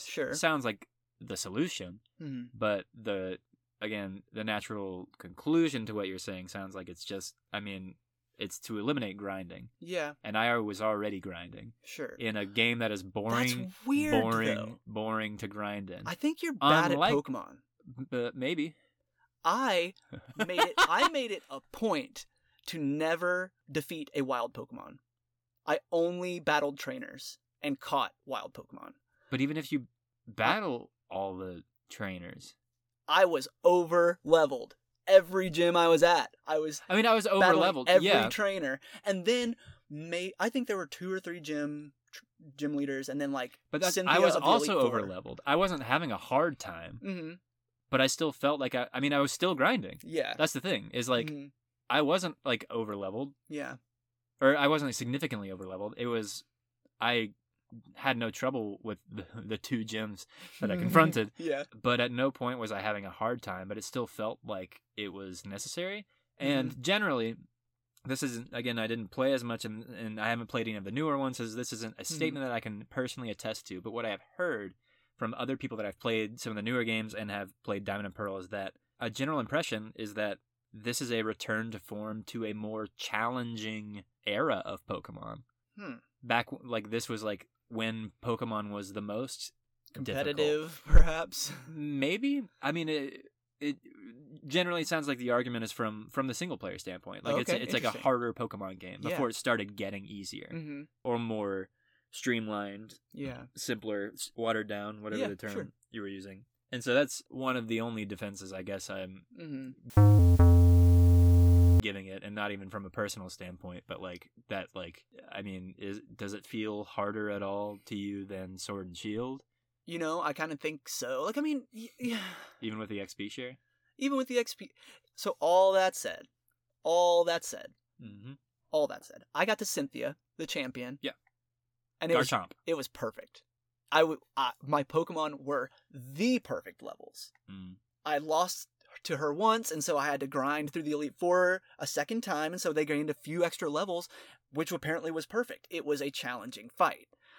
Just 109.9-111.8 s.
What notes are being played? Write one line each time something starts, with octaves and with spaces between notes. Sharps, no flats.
G#2
F2
F2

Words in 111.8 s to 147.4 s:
giving it and not even from a personal standpoint but like that like i mean is does it feel harder at all to you than sword and shield You know, I kind of think so. Like, I mean, yeah. even with the xp share Even with the XP. So all that said, all that said, mm-hmm. all that said, I got to Cynthia, the champion. Yeah. And it was it was perfect. I would I, my Pokemon were the perfect levels. mm. I lost to her once, and so I had to grind through the Elite Four a second time, and so they gained a few extra levels, which apparently was perfect. It was a challenging fight.